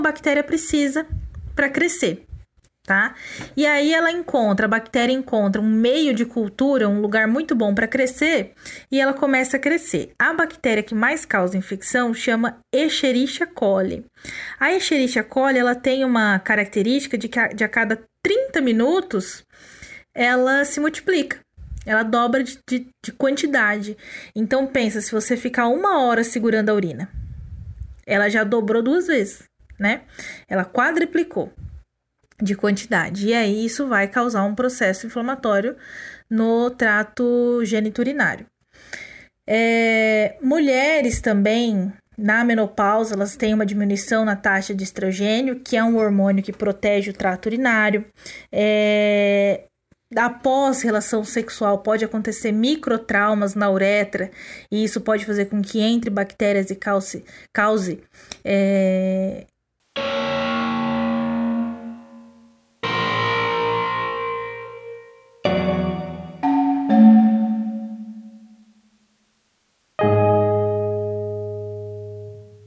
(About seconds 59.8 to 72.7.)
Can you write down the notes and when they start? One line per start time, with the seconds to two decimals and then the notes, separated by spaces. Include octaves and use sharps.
59.97 A#3 C#5
62.84 A#4 C5
65.45 E2 C#3 F#3 F#4 D5
66.43 C#4 F#5 A5
66.89 G#3 A3 C#5 F#5
69.99 G#2 G#4 D#5